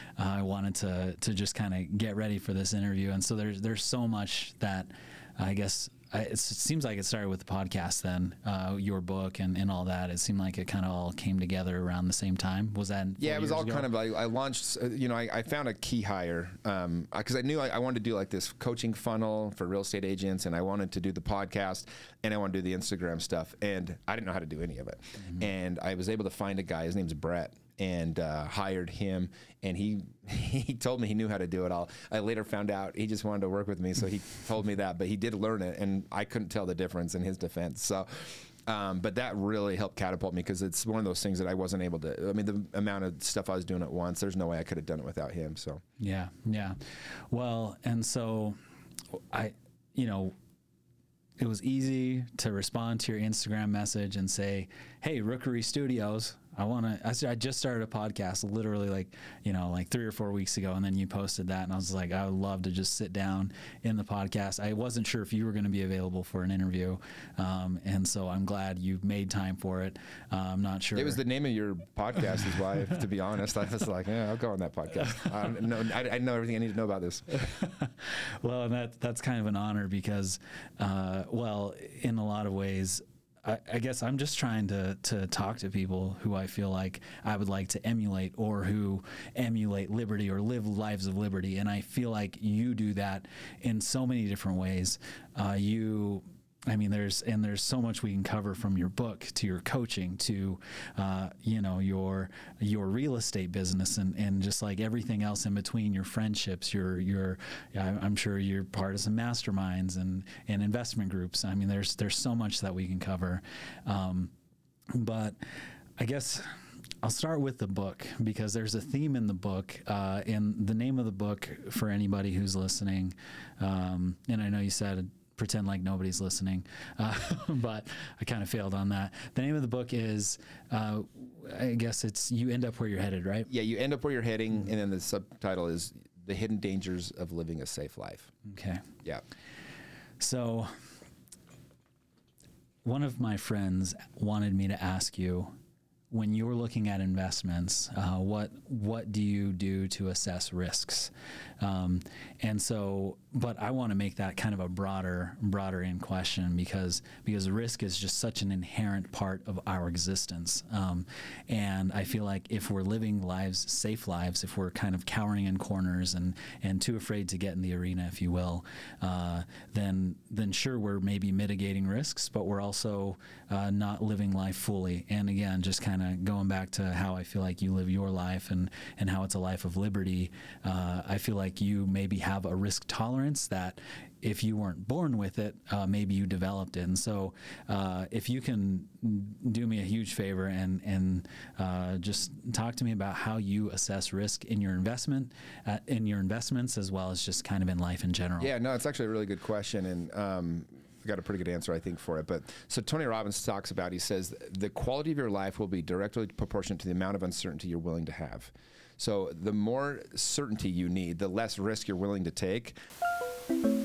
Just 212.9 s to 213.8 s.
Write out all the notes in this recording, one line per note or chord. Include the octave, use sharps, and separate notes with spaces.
F5 F6
B4
C4 E4
A3 C4 C#5